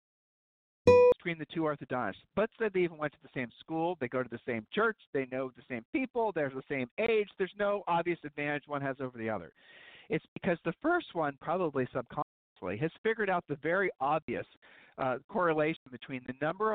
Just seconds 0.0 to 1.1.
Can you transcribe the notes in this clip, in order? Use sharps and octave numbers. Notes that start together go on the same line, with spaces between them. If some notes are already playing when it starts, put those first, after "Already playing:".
B4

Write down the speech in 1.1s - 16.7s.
between the two orthodontists? Let's say they even went to the same school, they go to the same church, they know the same people, they're the same age. There's no obvious advantage one has over the other. It's because the first one, probably subconsciously, has figured out the very obvious uh, correlation between the number